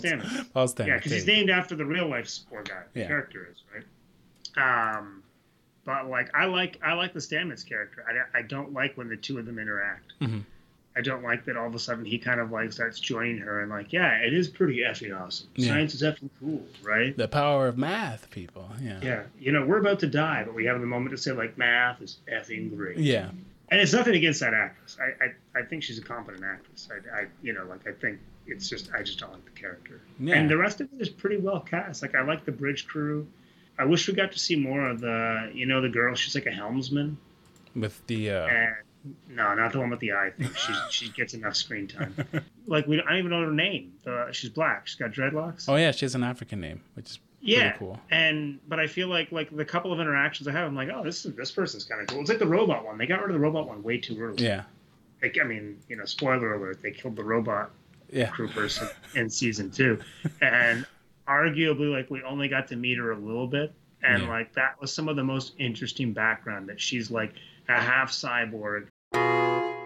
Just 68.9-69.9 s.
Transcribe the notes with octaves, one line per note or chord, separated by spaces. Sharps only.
B2 F4 G#4